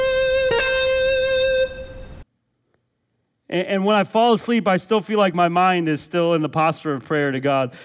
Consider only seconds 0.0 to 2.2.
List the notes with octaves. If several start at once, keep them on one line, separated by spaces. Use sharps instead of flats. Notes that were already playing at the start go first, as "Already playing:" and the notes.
Already playing: C5
A#4
C5